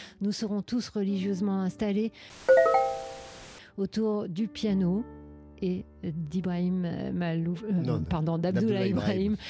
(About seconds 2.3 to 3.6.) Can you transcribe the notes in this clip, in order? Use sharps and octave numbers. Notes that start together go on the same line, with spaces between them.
C5
E5
A#4
G5